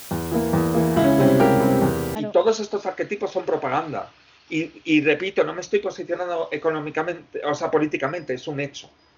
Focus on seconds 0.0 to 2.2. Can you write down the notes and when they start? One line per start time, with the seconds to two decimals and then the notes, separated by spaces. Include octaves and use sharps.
0.11 E2
0.31 E3 A#3
0.53 E2
0.75 E3 A#3
0.96 C#2 E4
1.04 C#4
1.18 C3 G3 C4 C#4
1.40 C#2 G4 A#4
1.60 C3 G3 C4
1.82 E2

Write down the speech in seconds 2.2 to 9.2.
todos estos arquetipos son propaganda. Y, repito, no me estoy posicionando económicamente, o sea, políticamente, es un hecho,